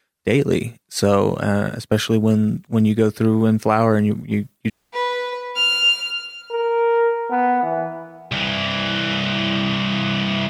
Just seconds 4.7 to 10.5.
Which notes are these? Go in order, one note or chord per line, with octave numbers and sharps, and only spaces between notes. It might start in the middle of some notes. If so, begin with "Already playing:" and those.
B4
F6
A#4
B3
E3
C2 E3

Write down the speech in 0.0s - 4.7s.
daily so uh, especially when when you go through in flower and you you, you